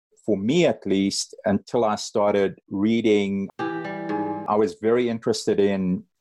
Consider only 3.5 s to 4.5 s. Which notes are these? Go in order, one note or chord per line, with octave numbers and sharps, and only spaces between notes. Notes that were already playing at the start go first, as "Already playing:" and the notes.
E3 G4
G3
G#2